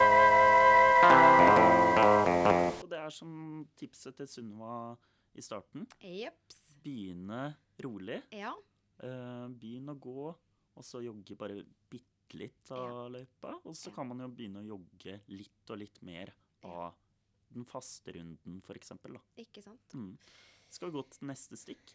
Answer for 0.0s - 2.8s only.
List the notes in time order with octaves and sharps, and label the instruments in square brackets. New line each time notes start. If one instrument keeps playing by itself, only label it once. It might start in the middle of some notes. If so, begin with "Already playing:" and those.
Already playing: [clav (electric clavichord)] G#2 [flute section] C5 E5 B5
[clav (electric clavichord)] F3
C3 E3
F2
G#2
F2 A2
A2
G#2
F2
G#2
F2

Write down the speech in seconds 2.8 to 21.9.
Og det er som tipset til Sunniva i starten. Jeps. Begynne rolig. Ja. Eh, begynn å gå, og så jogge bare bitte litt av løypa. Og så Ja. kan man jo begynne å jogge litt og litt mer av den faste runden, f.eks. Ikke sant? Mm. Skal vi gå til neste stikk?